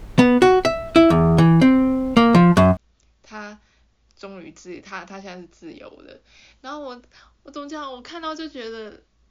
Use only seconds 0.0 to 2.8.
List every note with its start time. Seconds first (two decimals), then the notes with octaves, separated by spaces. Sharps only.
0.19 B3
0.42 F#4
0.65 E5
0.96 E4
1.10 E2
1.38 E3
1.61 C4
2.17 A#3
2.35 F3
2.57 F#2